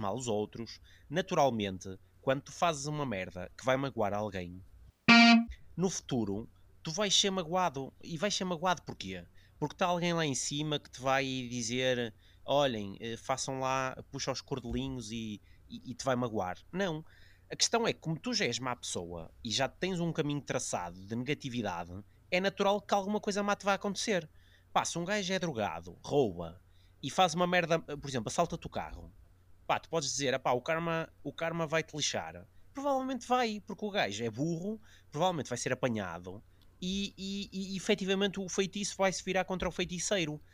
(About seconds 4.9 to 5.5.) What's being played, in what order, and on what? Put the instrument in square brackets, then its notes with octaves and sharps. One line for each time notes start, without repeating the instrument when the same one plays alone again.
[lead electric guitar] A#3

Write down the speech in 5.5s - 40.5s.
no futuro tu vais ser magoado. E vais ser magoado porquê? Porque está alguém lá em cima que te vai dizer: olhem, eh, façam lá, puxa os cordelinhos e, e, e te vai magoar. Não. A questão é que, como tu já és má pessoa e já tens um caminho traçado de negatividade, é natural que alguma coisa má te vai acontecer. Pá, se um gajo é drogado, rouba e faz uma merda, por exemplo, assalta-te o carro, pá, tu podes dizer, pá, o karma, o karma vai-te lixar. Provavelmente vai, porque o gajo é burro, provavelmente vai ser apanhado e, e, e efetivamente o feitiço vai se virar contra o feiticeiro.